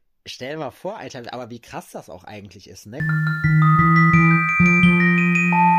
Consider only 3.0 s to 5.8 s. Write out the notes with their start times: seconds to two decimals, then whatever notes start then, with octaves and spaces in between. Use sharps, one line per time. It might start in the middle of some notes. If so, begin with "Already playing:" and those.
Already playing: D#3 A6
3.09 F6
3.27 F6
3.44 D#3 B6
3.62 D#6
3.79 E3 B6
3.96 B6
4.13 E3 D7
4.31 G6
4.49 D7
4.60 F3
4.66 D7
4.83 F3 G7
5.00 A#6
5.18 D#7
5.35 D#7
5.52 A5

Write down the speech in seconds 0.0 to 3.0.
Stell dir mal vor, Alter, aber wie krass das auch eigentlich ist, ne?